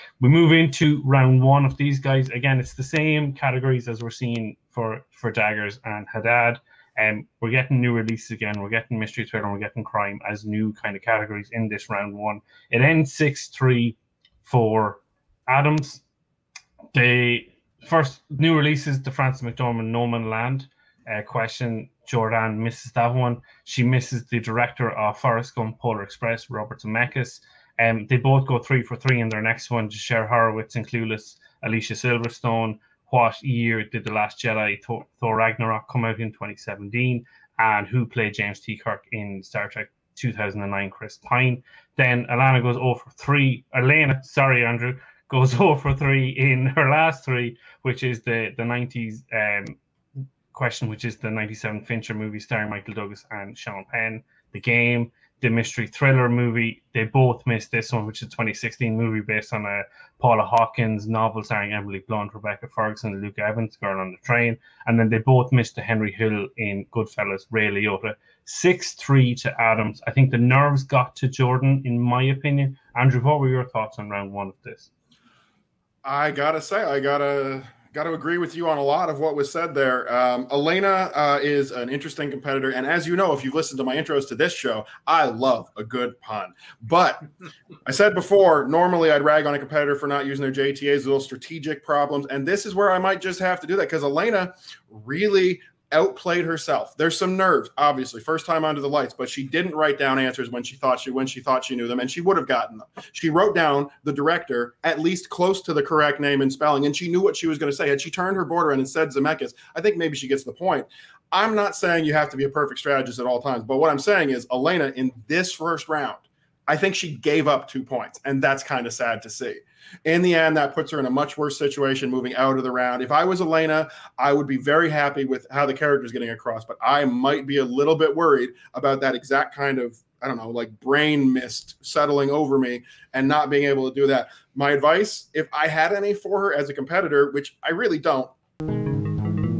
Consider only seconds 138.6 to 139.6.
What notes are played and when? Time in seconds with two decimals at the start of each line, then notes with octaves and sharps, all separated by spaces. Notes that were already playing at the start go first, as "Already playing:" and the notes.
Already playing: D#3
138.68 B2 G#3
138.86 C#3
138.93 G#2
139.05 D#3
139.18 G#2
139.25 E3
139.37 D#3
139.43 A#2 E3